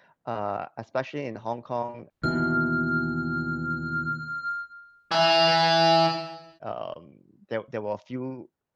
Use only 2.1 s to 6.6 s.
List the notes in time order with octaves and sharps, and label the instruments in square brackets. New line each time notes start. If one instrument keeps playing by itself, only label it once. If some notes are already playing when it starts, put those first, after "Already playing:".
[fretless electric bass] D#2 B2 E3 [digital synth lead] F6
[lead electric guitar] E3 E4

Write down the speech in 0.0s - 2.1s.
uh, especially in Hong Kong.